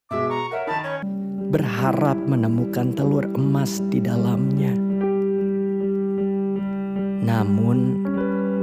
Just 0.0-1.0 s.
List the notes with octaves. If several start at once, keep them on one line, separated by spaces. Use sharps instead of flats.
B2 G#3 E5 D6
A#5 C#6
A#4 C#5 E5 F#5
D#3 D#4 A5 B5
C#4 C#5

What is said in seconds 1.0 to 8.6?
berharap menemukan telur emas di dalamnya. Namun,